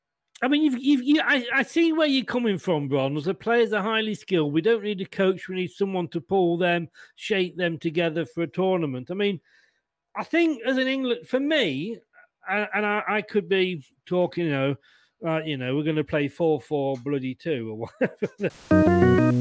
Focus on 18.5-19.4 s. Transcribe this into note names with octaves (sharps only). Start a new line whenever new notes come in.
F#2 D#4
F#2 F4
B2 F#4
B2 D#4